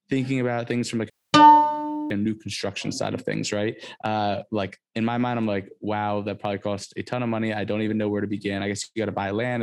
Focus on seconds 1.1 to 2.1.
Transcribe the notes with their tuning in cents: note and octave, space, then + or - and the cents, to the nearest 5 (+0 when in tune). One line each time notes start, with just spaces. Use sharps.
D4 +40